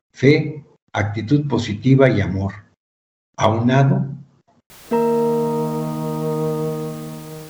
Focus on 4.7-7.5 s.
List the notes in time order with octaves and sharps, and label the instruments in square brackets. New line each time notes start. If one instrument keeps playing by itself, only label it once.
[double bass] D#3 [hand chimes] A#3 A#4 A#5